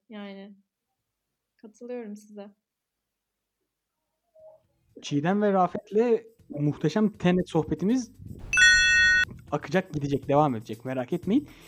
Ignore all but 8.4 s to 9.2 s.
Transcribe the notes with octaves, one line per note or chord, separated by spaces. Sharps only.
F#6 A#6 E7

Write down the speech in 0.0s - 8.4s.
Yani katılıyorum size. Çiğdem ve Rafet'le muhteşem Tenet sohbetimiz